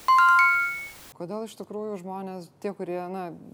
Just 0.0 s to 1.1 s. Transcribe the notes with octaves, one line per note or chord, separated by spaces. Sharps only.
C6
F6
F6
C#7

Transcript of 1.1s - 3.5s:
Kodėl iš tikrųjų žmonės, tie, kurie, na,